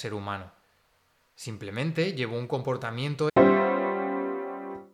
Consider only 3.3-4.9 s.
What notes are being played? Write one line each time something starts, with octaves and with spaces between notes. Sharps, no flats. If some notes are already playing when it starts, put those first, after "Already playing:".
G3 B3 C#4 F4 C5 E5